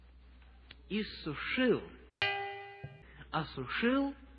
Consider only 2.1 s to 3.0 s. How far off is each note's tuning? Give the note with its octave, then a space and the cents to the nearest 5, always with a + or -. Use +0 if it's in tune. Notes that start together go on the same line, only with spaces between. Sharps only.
G4 +30 D#5 +0 F#5 -20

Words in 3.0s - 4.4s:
осушил